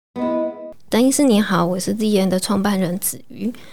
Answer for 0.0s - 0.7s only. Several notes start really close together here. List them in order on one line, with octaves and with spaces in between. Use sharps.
B3 G#3 E4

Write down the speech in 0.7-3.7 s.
邓医师你好，我是 Z 颜的创办人子瑜。